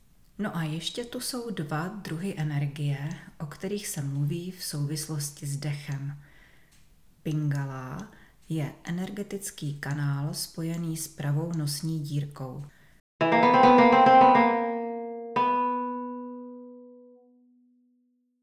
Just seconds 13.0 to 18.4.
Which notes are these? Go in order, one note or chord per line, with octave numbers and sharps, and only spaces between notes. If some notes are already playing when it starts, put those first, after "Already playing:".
E3
A#3
B3
C4
B3
A#3
C4
C4
B3
A#3
B3